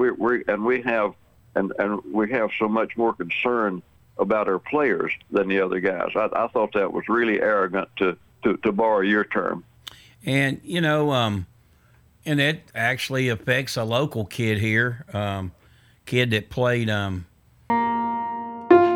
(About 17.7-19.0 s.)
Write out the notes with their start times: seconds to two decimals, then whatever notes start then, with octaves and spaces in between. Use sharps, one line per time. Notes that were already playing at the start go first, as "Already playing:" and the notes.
Already playing: A#3
18.70 F4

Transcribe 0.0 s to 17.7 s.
we we and we have and and we have so much more concern about our players than the other guys. I, I thought that was really arrogant to, to, to borrow your term. And you know, um, and it actually affects a local kid here, um, kid that played um,